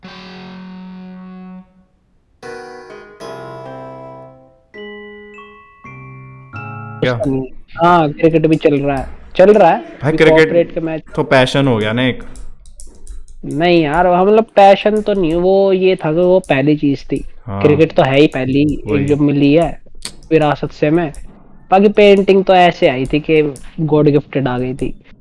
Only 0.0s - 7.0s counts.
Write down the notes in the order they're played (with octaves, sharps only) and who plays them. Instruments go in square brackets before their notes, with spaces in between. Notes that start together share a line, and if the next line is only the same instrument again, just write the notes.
[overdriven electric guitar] F#3 G5
[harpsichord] B2 D#3 [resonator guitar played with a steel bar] B3
[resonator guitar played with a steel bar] G#3
[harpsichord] C2 G#4 [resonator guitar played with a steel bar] C3 F3 [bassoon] E4
[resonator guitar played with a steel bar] C4
[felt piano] G#3 [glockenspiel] B6 F#7
[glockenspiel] C#6 E7
[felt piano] C2 [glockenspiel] C#6 C7 D7
[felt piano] A2 C#3 E7 [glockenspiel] G#5 E6 F6